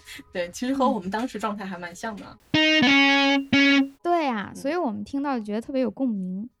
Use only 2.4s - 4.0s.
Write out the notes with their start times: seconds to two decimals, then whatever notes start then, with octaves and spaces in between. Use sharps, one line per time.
2.54 D#4
2.82 B3
2.87 C#4
3.53 C#4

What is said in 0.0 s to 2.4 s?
对，其实和我们当时状态还蛮像的。